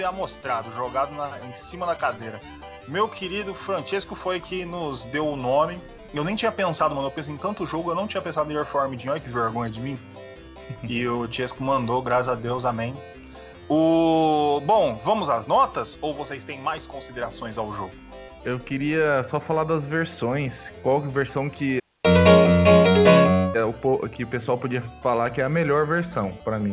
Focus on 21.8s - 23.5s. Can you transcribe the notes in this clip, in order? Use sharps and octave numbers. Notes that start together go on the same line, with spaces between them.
F2 A#4
B4
F3 G#3 C#4 A#4
F2
F3 G#3 C#4
F#2 A#4
G#4
C#3 F3 G#3 C#4 B4
C#5
F#2